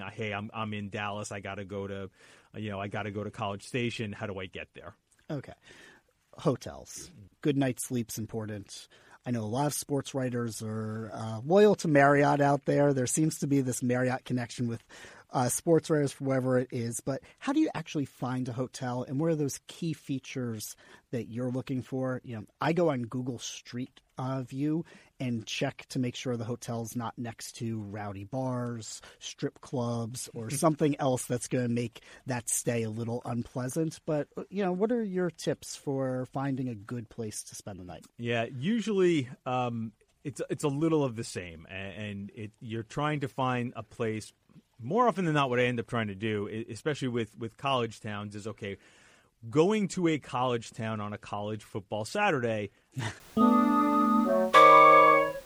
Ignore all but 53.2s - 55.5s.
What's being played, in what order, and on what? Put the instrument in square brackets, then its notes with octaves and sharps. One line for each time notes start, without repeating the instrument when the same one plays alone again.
[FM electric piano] A3 B3 [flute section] D4 D#6
[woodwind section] F#3 A3
[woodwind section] D#3 C#6 [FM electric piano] C5 B5 G#6 [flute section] C#5 [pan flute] D6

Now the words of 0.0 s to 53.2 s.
Hey, I'm I'm in Dallas. I got to go to, you know, I got to go to College Station. How do I get there? Okay, hotels. Good night's sleep's important. I know a lot of sports writers are uh, loyal to Marriott out there. There seems to be this Marriott connection with uh, sports writers, for whatever it is. But how do you actually find a hotel, and what are those key features that you're looking for? You know, I go on Google Street uh, View and check to make sure the hotel's not next to rowdy bars, strip clubs, or something else that's going to make that stay a little unpleasant. But you know, what are your tips for finding a good place to spend the night? Yeah, usually. Um it's it's a little of the same, and it, you're trying to find a place more often than not, what I end up trying to do, especially with, with college towns, is okay, going to a college town on a college football Saturday,